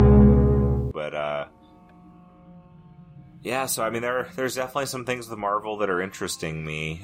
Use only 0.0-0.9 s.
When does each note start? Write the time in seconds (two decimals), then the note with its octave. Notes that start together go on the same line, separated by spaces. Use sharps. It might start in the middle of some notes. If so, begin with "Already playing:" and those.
Already playing: C#2 B2 G#3